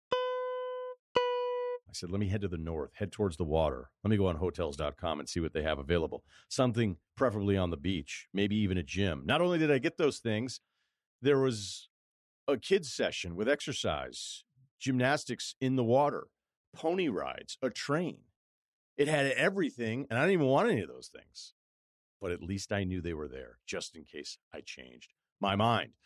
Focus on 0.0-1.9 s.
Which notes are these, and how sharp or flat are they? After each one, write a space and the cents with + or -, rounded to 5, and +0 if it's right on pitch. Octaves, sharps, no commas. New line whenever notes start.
B4 +35
B4 -5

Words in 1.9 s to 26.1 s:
I said, let me head to the north, head towards the water. Let me go on hotels.com and see what they have available. Something preferably on the beach, maybe even a gym. Not only did I get those things, there was a kids' session with exercise, gymnastics in the water, pony rides, a train. It had everything, and I didn't even want any of those things. But at least I knew they were there just in case I changed my mind.